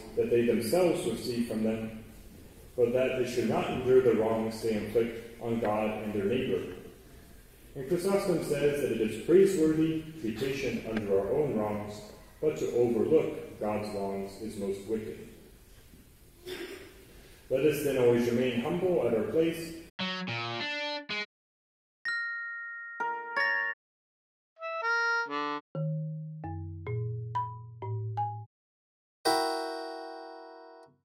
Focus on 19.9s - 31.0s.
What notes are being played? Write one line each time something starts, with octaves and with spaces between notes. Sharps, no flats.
F#3
A#2
D4
G#3
F6 A#6
A#4
C#5 A6 A#6
E5
A#4
D3
D#3
F#2
A#2
B5
A2
G#5
E4 F#4 A#4 G5 B5